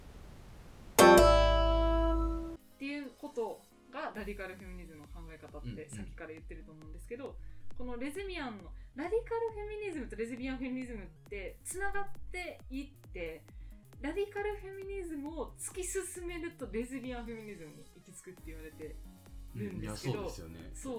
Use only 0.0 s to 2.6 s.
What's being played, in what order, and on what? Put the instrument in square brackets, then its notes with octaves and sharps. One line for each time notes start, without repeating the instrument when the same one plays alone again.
[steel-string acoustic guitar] F2 G3 G5 [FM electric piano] A5 C#6 E6
[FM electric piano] G#1 E6 [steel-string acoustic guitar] E4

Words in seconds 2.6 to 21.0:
っていうことがラディカルフェミニズムの考え方っうんうん。てさっきから言ってると思うんですけど、このレズビアンのラディカルフェミニズムとレズビアンフェミニズムってつながっていってラディカルフェミニズムを突き進めるとレズビアンフェミニズムに行き着くって言われてるんですけど、そうですよね。そう。